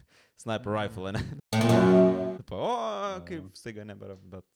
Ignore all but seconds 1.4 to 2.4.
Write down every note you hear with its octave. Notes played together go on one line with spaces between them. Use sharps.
A2
A#2
F#2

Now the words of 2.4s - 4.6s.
O, kaip staiga nebėra, bet.